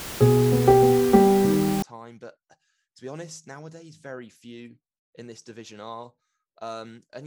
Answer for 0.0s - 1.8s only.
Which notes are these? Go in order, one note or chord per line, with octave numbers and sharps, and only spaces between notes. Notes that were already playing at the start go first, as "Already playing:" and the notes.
B2 G#4
B3
G4
B3
G3 G4
D#3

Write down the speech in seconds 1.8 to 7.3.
time, but to be honest, nowadays very few in this Division are. Um, and